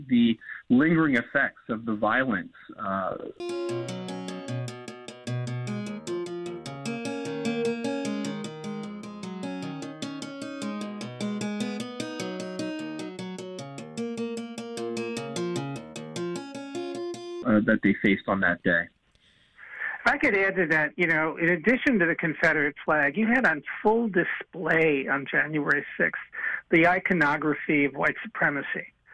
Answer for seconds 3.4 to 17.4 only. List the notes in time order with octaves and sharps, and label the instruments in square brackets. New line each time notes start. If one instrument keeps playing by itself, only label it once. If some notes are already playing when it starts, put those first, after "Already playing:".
Already playing: [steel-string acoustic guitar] F4
C#4
B2
F#3
C#4
B2
B2
B2
B2
B2
B2
B2
G#3
D#2
F3
F3
D#2
C#3
A#3
C#4
D#3
A#3
A#3
C#4
G#3
D#3
D#3
G#3
F2
G#3
F#3
C#4
D#3
D#3
C#4
C#4
D#4
G#3
B2
B2
G#3
G#3
B3
B3
D#4
F#3
D#4
D#4
D#2
F#3
F#3
F#3
C#3
D#2
A#3
A#3
A#3
A#3
A#2
A#3
C#3
F3
C#3
D#2
D#2
F3
C#4
C#4
F4
F4
F4